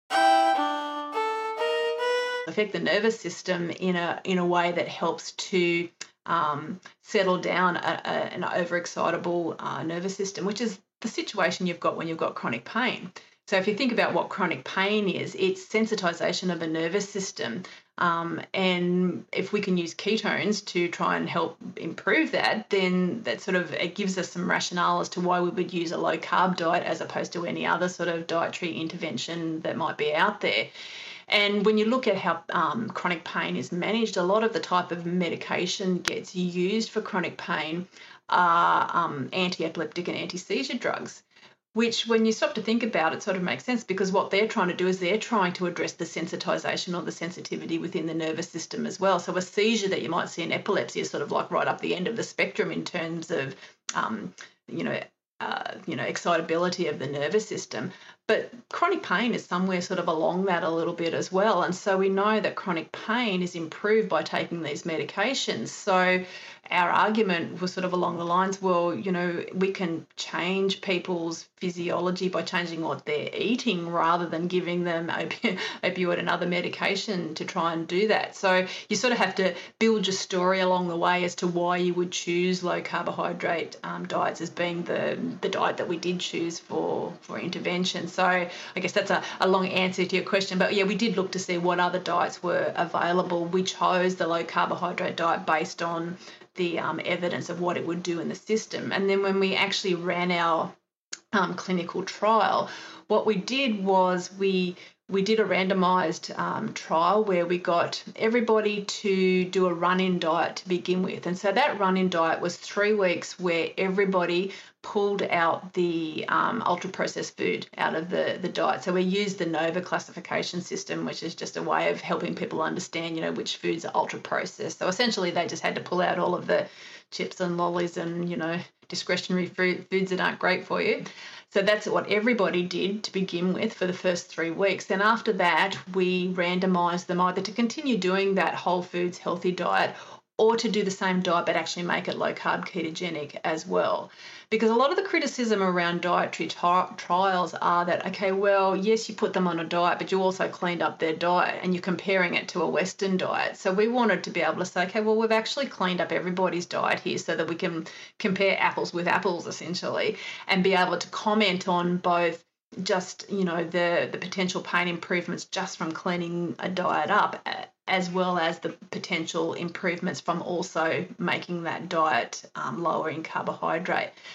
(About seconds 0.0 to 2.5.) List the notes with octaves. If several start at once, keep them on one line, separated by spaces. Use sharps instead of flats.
E4 G5
D4
A4
A#4 D#5
B4